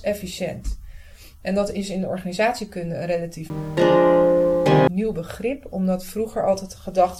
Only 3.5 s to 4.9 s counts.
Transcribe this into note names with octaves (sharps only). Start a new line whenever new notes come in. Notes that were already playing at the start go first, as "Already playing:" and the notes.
Already playing: D#3 G3
F3 G#3 D4 A#5
C3 D#3 G3 G#5